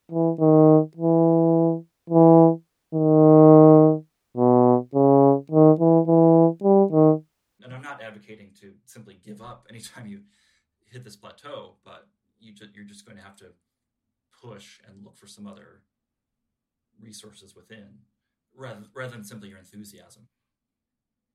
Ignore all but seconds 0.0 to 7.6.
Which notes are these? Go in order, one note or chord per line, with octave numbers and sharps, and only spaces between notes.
E3
D#3
E3
E3
D#3
B2
C#3
D#3
E3
E3
G3
D#3